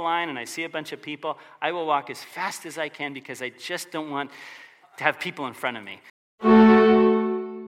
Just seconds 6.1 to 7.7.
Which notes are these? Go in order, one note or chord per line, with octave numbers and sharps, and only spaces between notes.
A3 F#4 A4